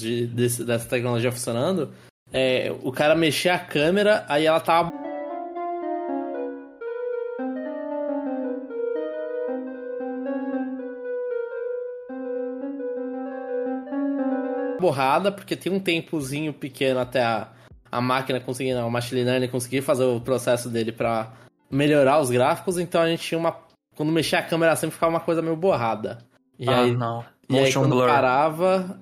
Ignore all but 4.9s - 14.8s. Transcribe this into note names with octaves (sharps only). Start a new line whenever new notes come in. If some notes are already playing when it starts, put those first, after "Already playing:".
Already playing: C#4 D4 C#5 D5 F#5
E4 E5
F4 F5
F4 F5
D#4 D#5
C#4 C#5
B4
A#4
B4
A#4
C4 C5
D#5
D4 D5
D4 D5
C#4 C#5
C4 C5
B4
A#4
B4
A#4
D#4 D#5
B4
B4
C4 C5
C5
B4
C4 C5
C#4 C#5
C#5
C4 C5
B4
B4
A#4
C5
B4
C4 C5
B4
C4 C5
C#4 C#5
B4
C4 C5
C4 C5
C#5
C4 C5
B4
C4 C5
D5
C#4 C#5
C4 C5
B4
C4 C5
C#4 C#5